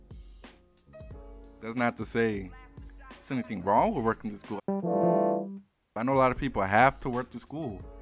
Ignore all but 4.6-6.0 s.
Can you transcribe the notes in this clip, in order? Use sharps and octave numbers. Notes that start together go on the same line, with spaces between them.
G3
E3 F3 A3 D4 F4
G3
F3
G3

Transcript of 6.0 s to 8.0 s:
I know a lot of people have to work to school.